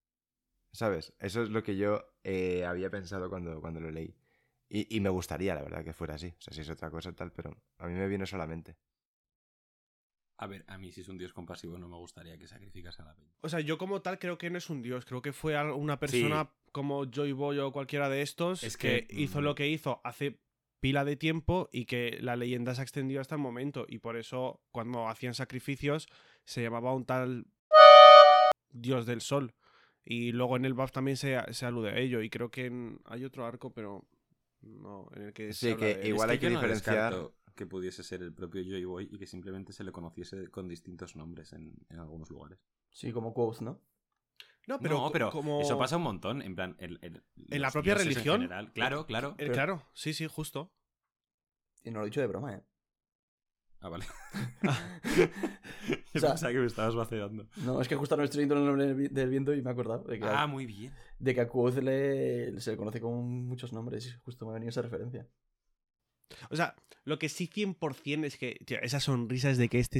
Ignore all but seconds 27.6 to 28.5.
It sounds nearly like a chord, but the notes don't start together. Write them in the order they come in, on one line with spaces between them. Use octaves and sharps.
D#5 F#5 D5